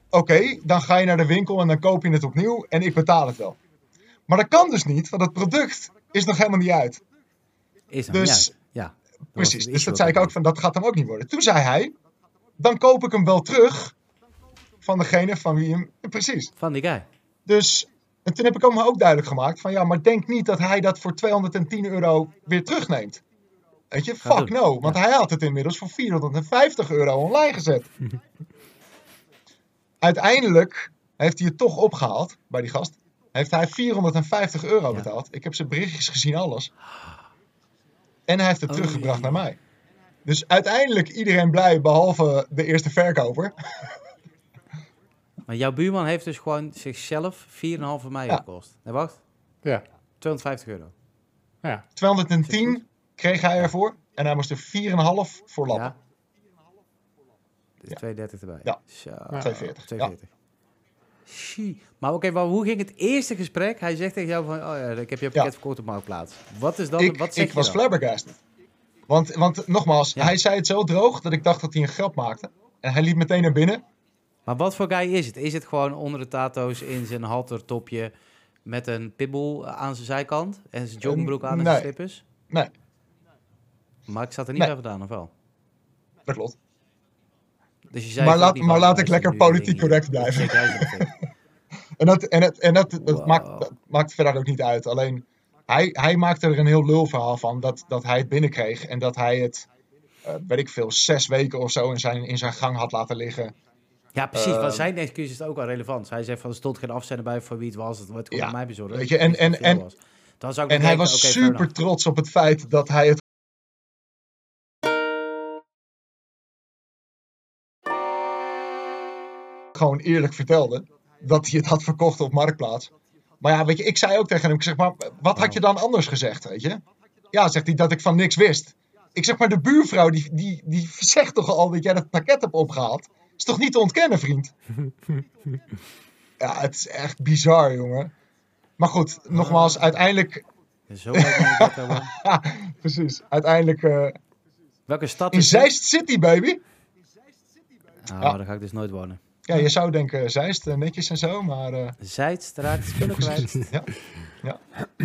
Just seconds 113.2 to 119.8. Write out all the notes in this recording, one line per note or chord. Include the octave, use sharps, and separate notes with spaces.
D#4 A#4
C4 F#4 D5 A#5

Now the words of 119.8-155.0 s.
gewoon eerlijk vertelde. Dat hij het had verkocht op Marktplaats. Maar ja, weet je, ik zei ook tegen hem, ik zeg maar, wat had je dan anders gezegd, weet je? Ja, zegt hij, dat ik van niks wist. Ik zeg maar, de buurvrouw, die, die, die zegt toch al dat jij dat pakket hebt opgehaald? Is toch niet te ontkennen, vriend? ja, het is echt bizar, jongen. Maar goed, nogmaals, uiteindelijk, Zo dat precies, uiteindelijk eh, Welke stad in is het? Zeist City, baby. Ah, Ja. daar ga ik dus nooit wonen. Ja, je zou denken Zeist, eh, netjes en zo, maar... eh, Zijdstraat, spullen kwijt. Ja. ja.